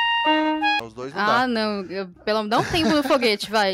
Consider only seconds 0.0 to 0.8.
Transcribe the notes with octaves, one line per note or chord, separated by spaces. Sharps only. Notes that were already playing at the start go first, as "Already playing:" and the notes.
Already playing: A#5
D#4
G#5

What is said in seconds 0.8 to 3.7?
Os dois não Ah, dá. não. Eu, pelo, dá um tempo no foguete, vai.